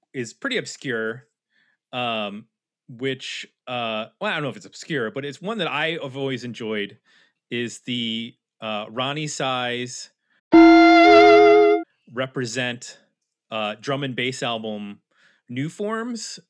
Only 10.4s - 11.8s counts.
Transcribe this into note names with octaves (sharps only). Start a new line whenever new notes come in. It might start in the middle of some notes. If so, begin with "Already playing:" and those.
E4 F5
G#4